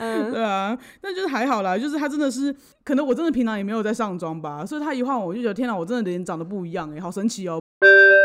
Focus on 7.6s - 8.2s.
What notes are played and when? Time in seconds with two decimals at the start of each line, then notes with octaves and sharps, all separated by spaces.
7.82 G4 D5 G6
7.96 G6
8.10 D5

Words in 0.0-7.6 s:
嗯，对啊，但就是还好啦，就是他真的是，可能我真的平常也没有在上妆吧，所以他一换我就觉得天哪，我真的脸长得不一样哎、好神奇哦！